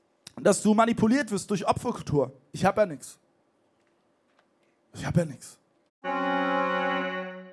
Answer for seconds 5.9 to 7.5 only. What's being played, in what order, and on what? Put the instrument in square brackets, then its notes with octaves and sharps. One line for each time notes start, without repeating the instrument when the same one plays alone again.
[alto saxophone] F#3 [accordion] C4 C#4